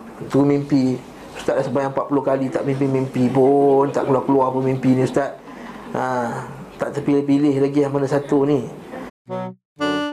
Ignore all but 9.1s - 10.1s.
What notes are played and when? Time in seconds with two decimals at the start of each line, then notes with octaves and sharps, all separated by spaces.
9.29 B2 F#3
9.79 F#2 D3 F#3 D4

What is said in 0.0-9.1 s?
Tu mimpi Ustaz dah sembahyang 40 kali Tak mimpi-mimpi pun Tak keluar-keluar pun mimpi ni Ustaz ha, tak terpilih-pilih lagi yang mana satu ni